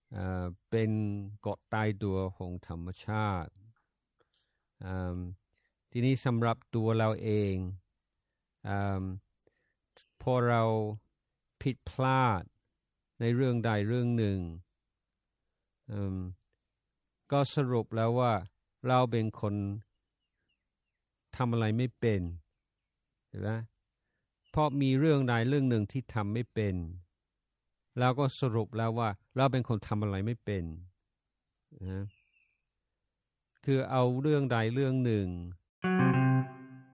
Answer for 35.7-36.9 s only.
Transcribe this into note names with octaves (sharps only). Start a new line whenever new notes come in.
F#3
C3
C3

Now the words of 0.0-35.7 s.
เป็นกฎตายตัวของธรรมชาติทีนี้สำหรับตัวเราเองอพอเราผิดพลาดในเรื่องใดเรื่องหนึ่งก็สรุปแล้วว่าเราเป็นคนทำอะไรไม่เป็นเห็นไหมเพราะมีเรื่องใดเรื่องหนึ่งที่ทำไม่เป็นเราก็สรุปแล้วว่า เราเป็นคนทำอะไรไม่เป็นนะคือเอาเรื่องใดเรื่องหนึ่ง